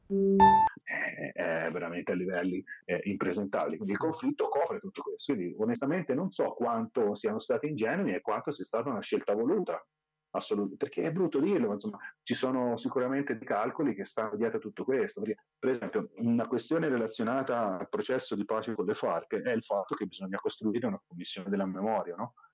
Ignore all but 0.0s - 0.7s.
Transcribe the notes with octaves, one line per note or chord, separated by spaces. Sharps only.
G3
A5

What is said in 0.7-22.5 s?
è, è veramente a livelli eh, impresentabili. Quindi il conflitto copre tutto questo. Quindi onestamente non so quanto siano stati ingenui e quanto sia stata una scelta voluta assolutamente, perché è brutto dirlo, ma insomma ci sono sicuramente dei calcoli che stanno dietro a tutto questo. Perché, per esempio, una questione relazionata al processo di pace con le FARC è il fatto che bisogna costruire una commissione della memoria, no?